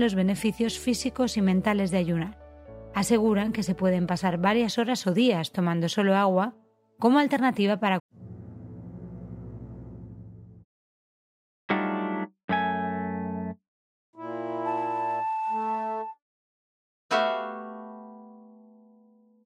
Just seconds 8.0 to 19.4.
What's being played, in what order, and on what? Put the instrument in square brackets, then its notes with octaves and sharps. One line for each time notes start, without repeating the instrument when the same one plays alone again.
[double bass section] B1 F2 A2
[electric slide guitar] F#3 G3 A3 D4 D#4 F4
F#2 A3 G#5
[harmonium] A#2 E4
[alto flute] A5
[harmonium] A3
[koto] A3 B3 F#4 G4 E5 F5